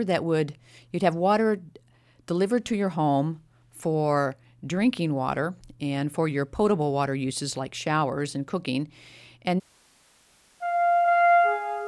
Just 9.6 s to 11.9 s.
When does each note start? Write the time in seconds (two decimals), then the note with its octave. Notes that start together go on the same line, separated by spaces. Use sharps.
10.62 F5
11.06 F5
11.46 G#4